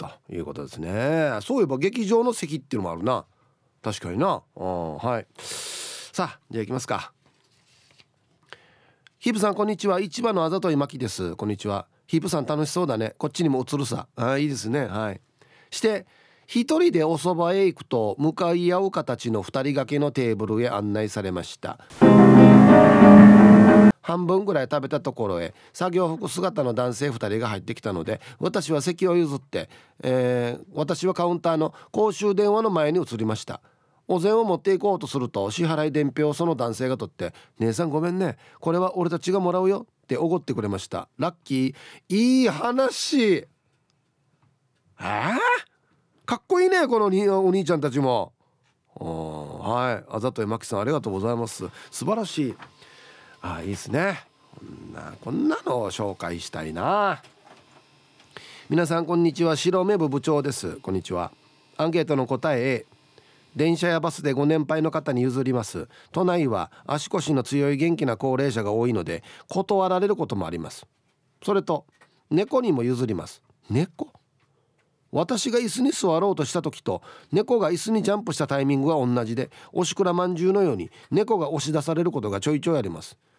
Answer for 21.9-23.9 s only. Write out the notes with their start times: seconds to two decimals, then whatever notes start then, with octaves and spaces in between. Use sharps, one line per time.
22.01 C3 E3 G#3 C4
22.17 C2
22.34 C3 E3 G#3 C4
22.51 G#1
22.67 G#2 G#3 D4
22.84 G#1
23.01 G#2 G#3 D4
23.17 B1
23.34 A2 G#3
23.50 B1
23.67 A2 G#3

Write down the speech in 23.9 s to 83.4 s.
半分ぐらい食べたところへ作業服姿の男性二人が入ってきたので私は席を譲って、えー、私はカウンターの公衆電話の前に移りました。お膳を持っていこうとすると支払い伝票をその男性が取って「姉さんごめんねこれは俺たちがもらうよ」っておごってくれました。ラッキー。いい話。えー、かっこいいねこのお兄ちゃんたちも。はい。あざといまきさんありがとうございます。素晴らしい。あいいですね。こんなこんなのを紹介したいな。皆さんこんにちは。白目部部長です。こんにちは。アンケートの答え A 電車やバスでご年配の方に譲ります。都内は足腰の強い元気な高齢者が多いので断られることもあります。それと猫にも譲ります。猫？私が椅子に座ろうとした時と猫が椅子にジャンプしたタイミングは同じでおしくらまんじゅうのように猫が押し出されることがちょいちょいあります。